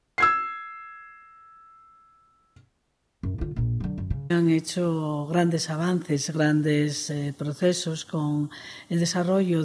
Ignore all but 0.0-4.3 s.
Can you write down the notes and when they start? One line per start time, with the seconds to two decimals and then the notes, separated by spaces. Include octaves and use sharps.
0.18 E6 G#6 C7
3.23 F#2
3.38 D3 F4
3.56 A#1 A#2
3.80 D3 F#3
3.98 F#2
4.10 C#3